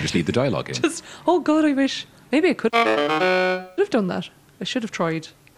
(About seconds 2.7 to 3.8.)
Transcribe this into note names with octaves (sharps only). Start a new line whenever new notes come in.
A#3
A2
D3
D#3
F#3